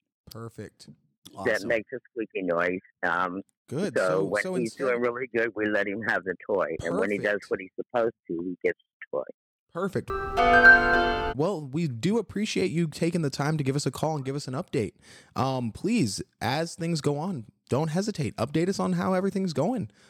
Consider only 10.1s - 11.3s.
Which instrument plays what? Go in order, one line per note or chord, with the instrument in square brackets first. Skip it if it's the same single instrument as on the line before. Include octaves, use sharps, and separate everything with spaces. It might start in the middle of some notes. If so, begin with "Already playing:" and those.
Already playing: [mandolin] G4 E6
B3 D4 F4 A4
G6
F6
D4 A4